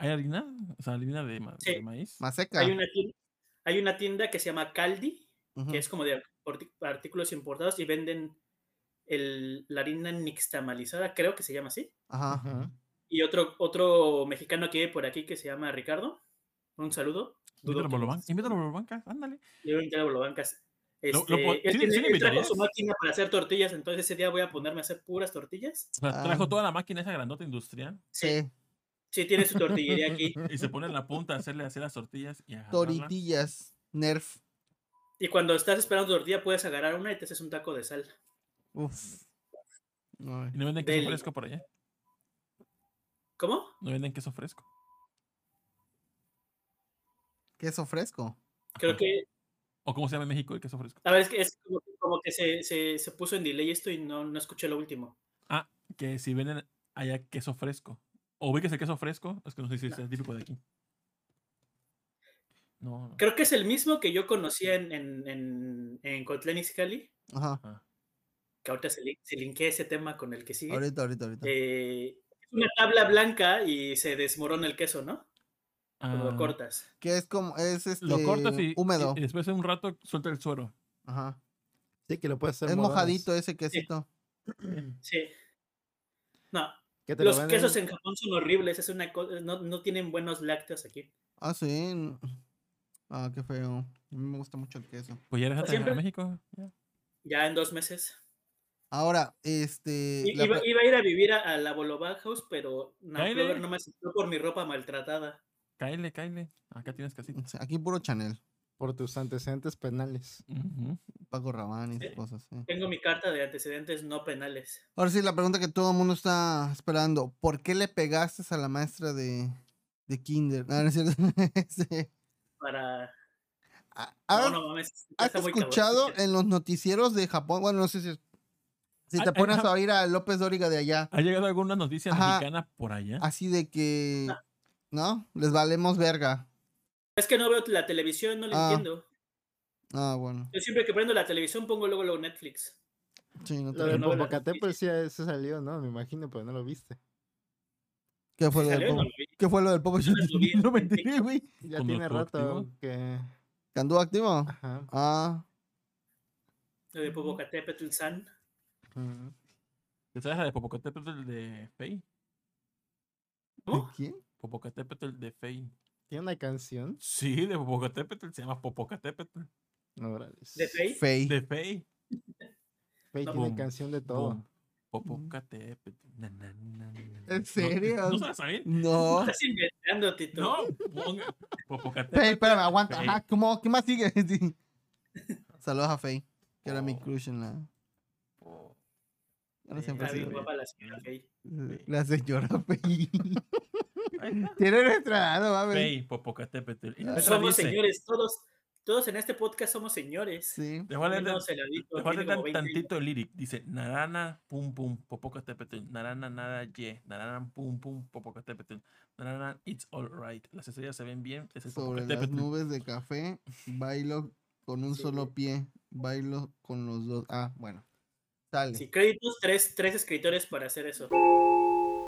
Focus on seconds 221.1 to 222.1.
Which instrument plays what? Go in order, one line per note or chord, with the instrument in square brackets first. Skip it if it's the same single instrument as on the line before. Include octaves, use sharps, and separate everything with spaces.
[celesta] F4 G#4 C5 G#5 A5 E7